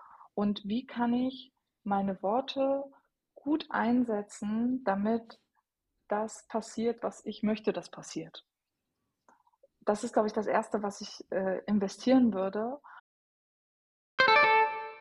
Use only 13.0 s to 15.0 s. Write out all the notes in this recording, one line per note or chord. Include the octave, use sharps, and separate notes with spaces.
C5
A4
D5
A4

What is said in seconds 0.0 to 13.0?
und wie kann ich meine Worte gut einsetzen, damit das passiert, was ich möchte, dass passiert. Das ist, glaube ich, das Erste, was ich äh, investieren würde.